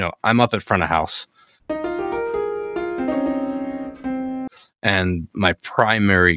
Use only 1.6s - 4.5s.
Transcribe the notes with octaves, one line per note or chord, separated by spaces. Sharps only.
D#4
F4
G4
A#4
G#4
F4
C4
D#4
C#4
D#4
C4